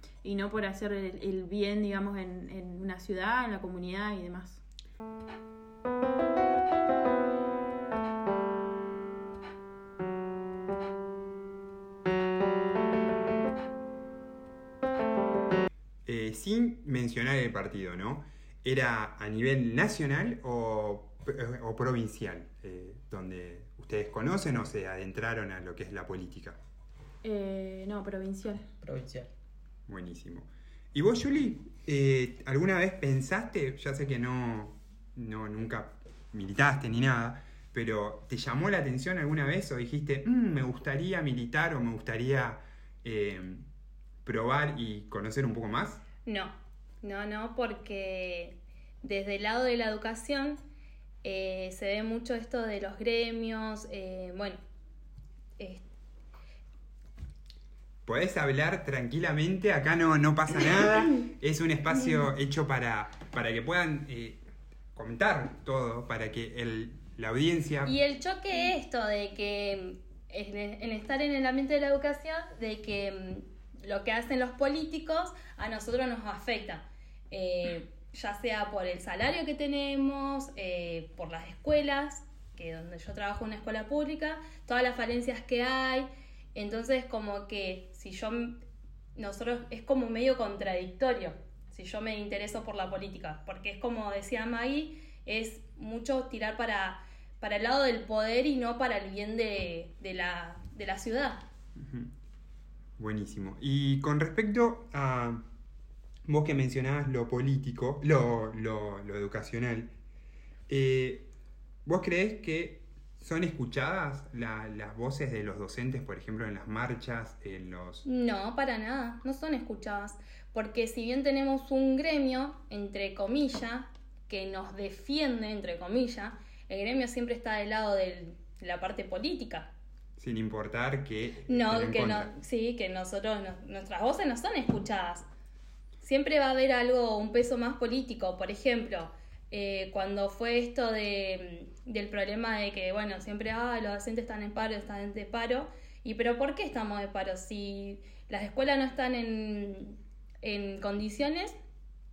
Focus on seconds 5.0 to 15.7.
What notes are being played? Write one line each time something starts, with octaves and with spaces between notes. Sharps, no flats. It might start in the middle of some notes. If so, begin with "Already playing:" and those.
Already playing: A3
B3
C4
E4
F#4
F#4
E4
C4
B3
A3
G3
F#3
G3
F#3
G3
A3
A3
A3
A3
C4
C4
A3
G3
G3
F#3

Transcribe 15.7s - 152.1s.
Eh, sin mencionar el partido, ¿no? ¿Era a nivel nacional o, o provincial? eh, donde ustedes conocen o se adentraron a lo que es la política. Eh, no, provincial. Provincial. Buenísimo. ¿Y vos, Julie, eh, alguna vez pensaste, ya sé que no, no nunca militaste ni nada, pero ¿te llamó la atención alguna vez o dijiste, "Mm, me gustaría militar o me gustaría eh, probar y conocer un poco más? No, no, no, porque desde el lado de la educación eh, se ve mucho esto de los gremios, eh, bueno, eh, Podés hablar tranquilamente, acá no, no pasa nada. Es un espacio hecho para, para que puedan eh, contar todo, para que el, la audiencia... Y el choque esto de que en, en estar en el ambiente de la educación, de que mm, lo que hacen los políticos a nosotros nos afecta. Eh, ya sea por el salario que tenemos, eh, por las escuelas, que donde yo trabajo en una escuela pública, todas las falencias que hay. Entonces, como que si yo, nosotros es como medio contradictorio si yo me intereso por la política, porque es como decía Maggie, es mucho tirar para, para el lado del poder y no para el bien de, de la, de la ciudad. Buenísimo. Y con respecto a vos que mencionabas lo político, lo, lo, lo educacional, eh, ¿vos creés que son escuchadas la- las voces de los docentes, por ejemplo, en las marchas, en los... No, para nada, no son escuchadas. Porque si bien tenemos un gremio, entre comillas, que nos defiende, entre comillas, el gremio siempre está del lado de la parte política. sin importar que... No, que no, sí, que nosotros, no- nuestras voces no son escuchadas. Siempre va a haber algo, un peso más político. Por ejemplo, eh, cuando fue esto de, del problema de que, bueno, siempre, ah, los docentes están en paro, están de paro. ¿Y pero por qué estamos de paro? Si las escuelas no están en, en condiciones,